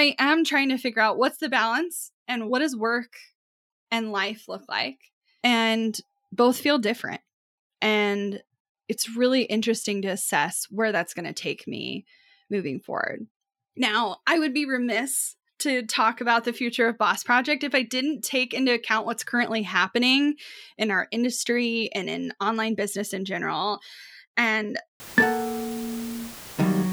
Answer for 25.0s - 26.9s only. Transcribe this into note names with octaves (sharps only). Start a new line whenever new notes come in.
A#3 A4 F#5 A6
D#2 D#3 F#3 G3